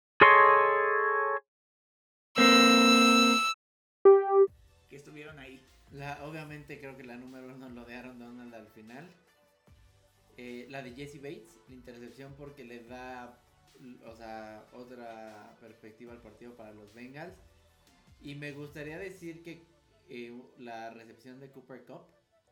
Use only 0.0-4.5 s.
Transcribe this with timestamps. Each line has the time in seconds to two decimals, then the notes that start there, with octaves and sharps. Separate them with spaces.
0.21 G#4 A4 C#5 D#5 C6
2.38 A#3 C4 E6
4.05 G4